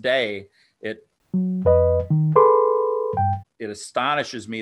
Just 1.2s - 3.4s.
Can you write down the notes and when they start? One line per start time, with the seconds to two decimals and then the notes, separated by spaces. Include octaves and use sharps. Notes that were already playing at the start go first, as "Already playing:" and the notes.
1.34 F#3
1.65 F2 B4 D#5
2.10 D#3
2.36 G#4 A4 B4 B5 C6 D6
3.17 G2 G5